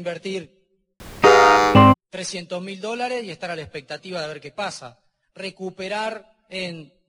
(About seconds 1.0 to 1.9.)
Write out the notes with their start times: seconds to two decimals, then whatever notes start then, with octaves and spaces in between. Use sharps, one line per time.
1.24 G#2 D#4 G4 G#4 B4 F5
1.75 G#2 C4 D5 G5 C6 F#7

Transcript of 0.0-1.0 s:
invertir